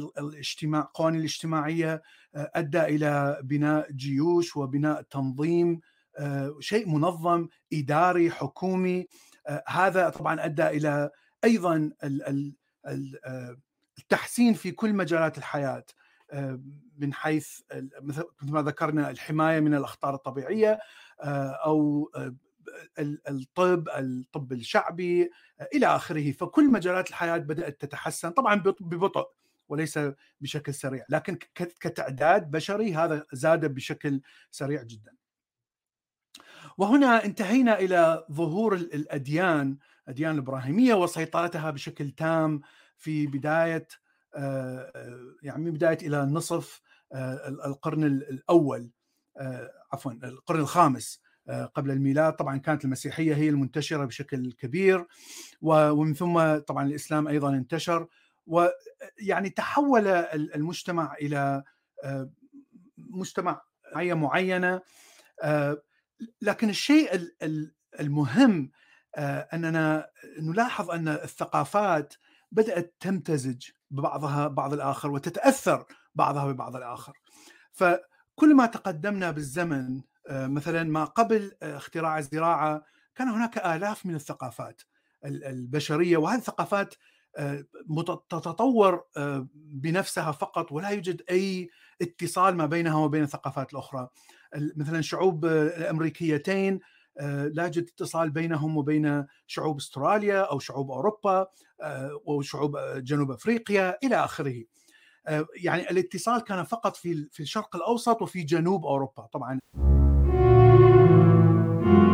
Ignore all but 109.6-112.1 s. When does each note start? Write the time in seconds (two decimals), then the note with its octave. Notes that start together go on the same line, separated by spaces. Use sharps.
109.76 C#2
110.27 A#1 D3 F4 F#4
110.95 A2 E3
111.81 F#2 G#3 B3 F4 F#4